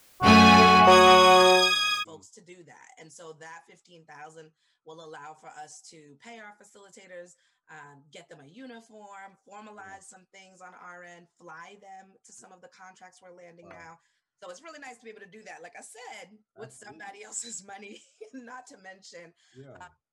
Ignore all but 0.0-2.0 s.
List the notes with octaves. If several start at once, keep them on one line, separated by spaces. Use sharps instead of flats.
F#2 A3 F#4 G#5
F#3 D#6 G#6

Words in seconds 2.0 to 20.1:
folks to do that. And so that 15,000 will allow for us to pay our facilitators, um, get them a uniform, formalize some things on our end, fly them to some of the contracts we're landing Wow. now. So it's really nice to be able to do that. Like I said, with Absolutely. somebody else's money, not to mention Yeah.